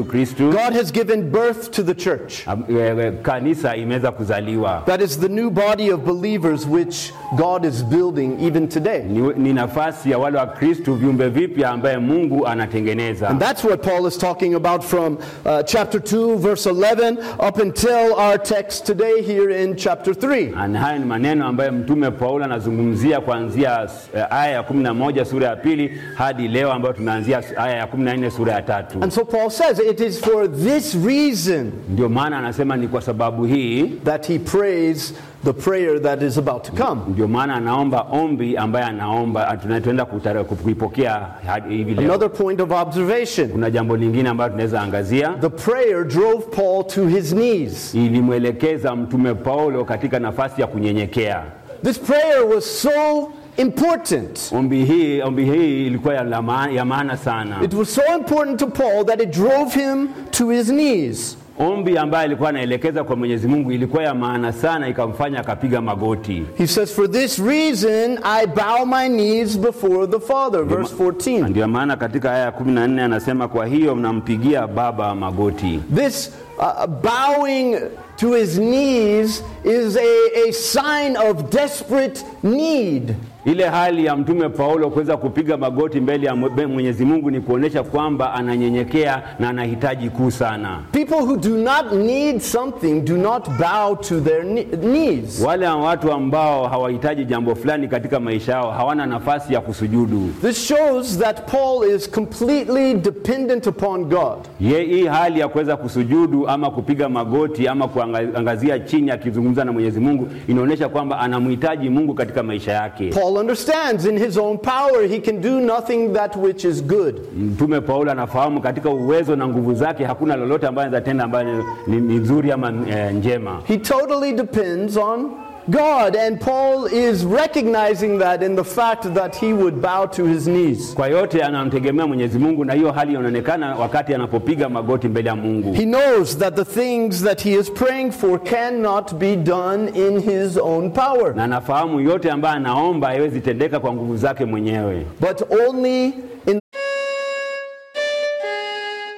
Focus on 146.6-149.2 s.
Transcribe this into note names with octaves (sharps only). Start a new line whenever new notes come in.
C#5
D5
G#4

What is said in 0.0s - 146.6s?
Kristo God has given birth to the church. am- e- e- kanisa imeweza kuzaliwa. That is the new body of believers which God is building even today. Ni, nafasi ya wale wa Kristo, viumbe vipya ambaye Mungu anatengeneza. And that's what Paul is talking about from uh, chapter 2, verse 11, up until our text today here in chapter 3. Na haya ni maneno ambayo mtume Paulo anazungumzia kuanzia eh, Eh, aya ya 11 sura ya pili hadi leo ambayo tunaanzia aya ya 14 sura ya tatu. And so Paul says it is for this reason Ndio maana anasema ni kwa sababu hii, that he prays the prayer that is about to come. ndio maana anaomba ombi ambaye anaomba ah, tunaenda kuipokea hivi leo. Another point of observation Kuna jambo lingine ambalo tunaweza angazia, the prayer drove Paul to his knees. ilimwelekeza mtume Paulo katika nafasi ya kunyenyekea. This prayer was so important. Ombi hii, ombi hii ilikuwa ya, la ma- ya maana sana. It was so important to Paul that it drove him to his knees. Ombi ambayo alikuwa anaelekeza kwa Mwenyezi Mungu ilikuwa ya maana sana, ikamfanya akapiga magoti. He says, For this reason I bow my knees before the Father. Verse 14. Ndio maana katika aya ya 14 anasema, kwa hiyo mnampigia Baba magoti. This uh, bowing to his knees is a, a sign of desperate need. Ile hali ya mtume Paulo kuweza kupiga magoti mbele ya mwe- Mwenyezi Mungu ni kuonesha kwamba ananyenyekea na anahitaji kuu sana. People who do not need something do not bow to their knees. Wale watu ambao hawahitaji jambo fulani katika maisha yao hawana nafasi ya kusujudu. This shows that Paul is completely dependent upon God. Ye, hii hali ya kuweza kusujudu ama kupiga magoti ama kuangazia chini akizungumza na Mwenyezi Mungu inaonyesha kwamba anamhitaji Mungu katika maisha yake. Paul understands in his own power he can do nothing that which is good. Mtume Paulo anafahamu katika uwezo na nguvu zake hakuna lolote ambayo anaweza tenda ambayo ni, nzuri ama e, njema. He totally depends on God, and Paul is recognizing that in the fact that he would bow to his knees. Kwa yote anamtegemea Mwenyezi Mungu, na hiyo hali inaonekana wakati anapopiga magoti mbele ya Mungu. He knows that the things that he is praying for cannot be done in his own power, na anafahamu yote ambayo anaomba haiwezi tendeka kwa nguvu zake mwenyewe, but only in